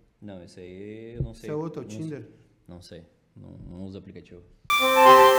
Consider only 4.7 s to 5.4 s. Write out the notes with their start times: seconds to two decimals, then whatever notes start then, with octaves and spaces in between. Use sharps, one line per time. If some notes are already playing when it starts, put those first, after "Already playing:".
Already playing: D6
4.81 C4
4.96 A5
5.05 G4 C6
5.18 A5
5.22 C6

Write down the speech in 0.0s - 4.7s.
Não, esse aí eu não sei. Esse é outro, é o Tinder. Não sei. Não, não uso aplicativo.